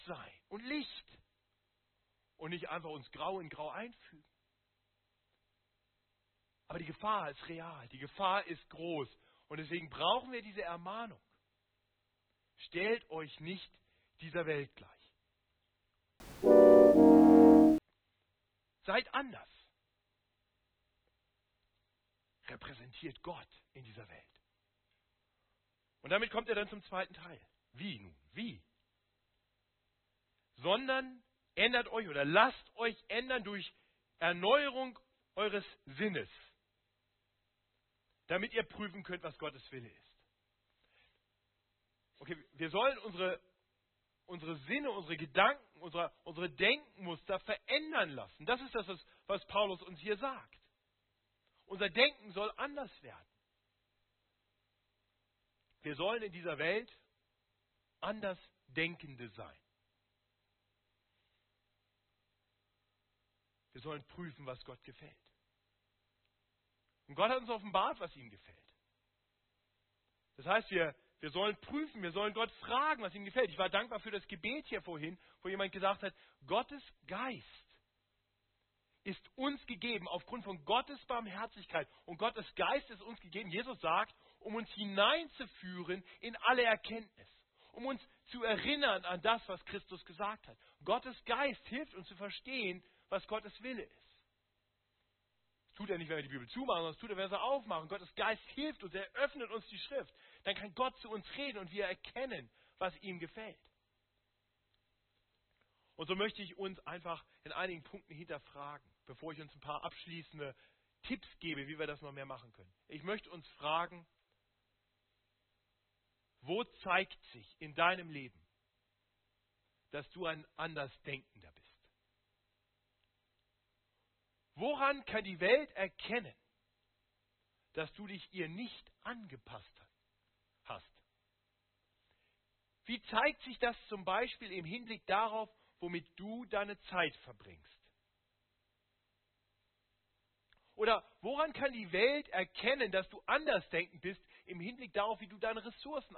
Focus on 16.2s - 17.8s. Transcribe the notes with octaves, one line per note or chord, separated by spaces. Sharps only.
G3 A#3 D4 F#4 B4 D5
F#2 F#3 A#3 D#4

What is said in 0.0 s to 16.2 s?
sein und Licht und nicht einfach uns grau in grau einfügen. Aber die Gefahr ist real, die Gefahr ist groß und deswegen brauchen wir diese Ermahnung. Stellt euch nicht dieser Welt gleich.